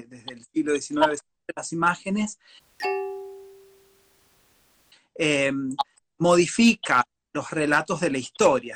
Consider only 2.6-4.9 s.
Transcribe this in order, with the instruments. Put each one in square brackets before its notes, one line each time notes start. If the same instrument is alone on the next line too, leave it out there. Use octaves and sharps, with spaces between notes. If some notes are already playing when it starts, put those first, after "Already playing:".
[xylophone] G4 F#5 G#5 A6 A#6